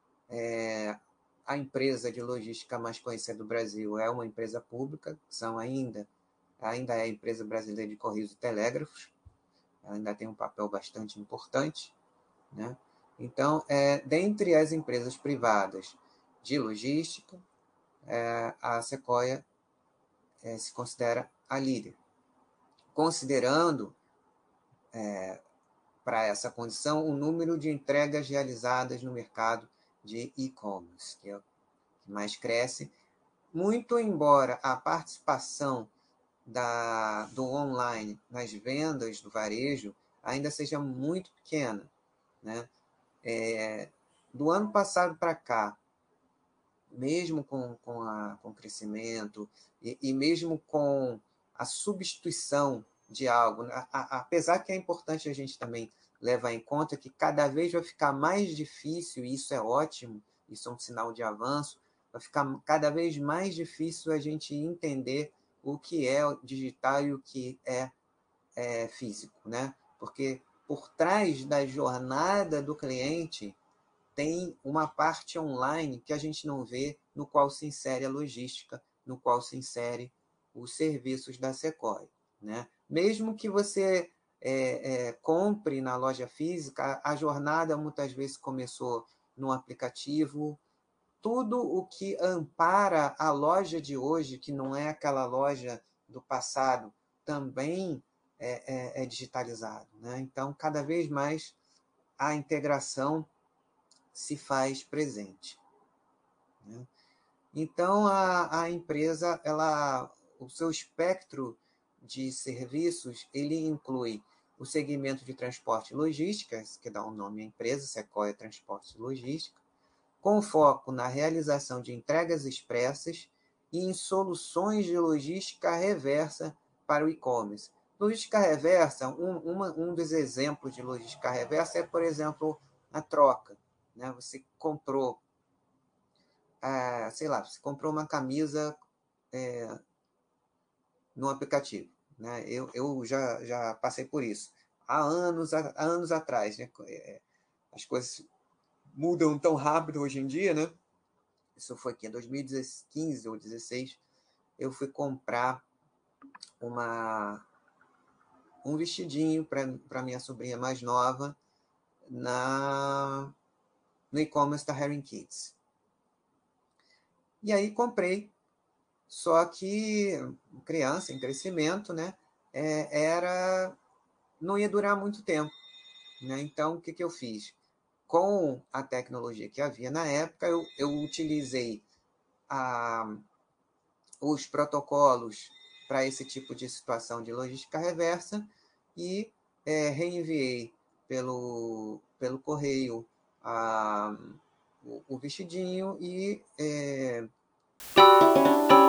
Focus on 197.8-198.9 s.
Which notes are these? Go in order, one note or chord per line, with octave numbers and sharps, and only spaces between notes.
F#4 G4 D5 G5 B5 E6
E4
C#4
D4
C#4 G4 D5 G5 B5 E6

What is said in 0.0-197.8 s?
é, a empresa de logística mais conhecida do Brasil é uma empresa pública, são ainda, ainda é a empresa brasileira de Correios e Telégrafos, ainda tem um papel bastante importante, né? Então, é, dentre as empresas privadas de logística, é, a Sequoia é, se considera a líder. Considerando é, para essa condição o número de entregas realizadas no mercado de e-commerce, que é o que mais cresce, muito embora a participação da, do online nas vendas do varejo ainda seja muito pequena. Né? É, do ano passado para cá, mesmo com, com, a, com o crescimento e, e mesmo com a substituição de algo, a, a, apesar que é importante a gente também levar em conta que cada vez vai ficar mais difícil, e isso é ótimo, isso é um sinal de avanço, vai ficar cada vez mais difícil a gente entender o que é digital e o que é, é físico, né? Porque por trás da jornada do cliente tem uma parte online que a gente não vê, no qual se insere a logística, no qual se insere os serviços da Sequoia. Né? Mesmo que você é, é, compre na loja física, a jornada muitas vezes começou no aplicativo. Tudo o que ampara a loja de hoje, que não é aquela loja do passado, também é, é, é digitalizado. Né? Então, cada vez mais a integração se faz presente. Né? Então, a, a empresa, ela, o seu espectro de serviços, ele inclui o segmento de transporte e logística, que dá o um nome à empresa, Sequoia Transporte e Logística, com foco na realização de entregas expressas e em soluções de logística reversa para o e-commerce. Logística reversa, um, uma, um dos exemplos de logística reversa é, por exemplo, a troca né? Você comprou, é, sei lá, você comprou uma camisa é, no aplicativo, né? Eu, eu já, já passei por isso. Há anos, há anos atrás, né? É, as coisas mudam tão rápido hoje em dia, né? Isso foi aqui em 2015 ou 2016. Eu fui comprar uma um vestidinho para minha sobrinha mais nova na no e-commerce da Herring Kids. E aí comprei, só que criança em crescimento, né? É, era não ia durar muito tempo, né? Então o que, que eu fiz? Com a tecnologia que havia na época, eu, eu utilizei a, os protocolos para esse tipo de situação de logística reversa e é, reenviei pelo, pelo correio a, o, o vestidinho e é,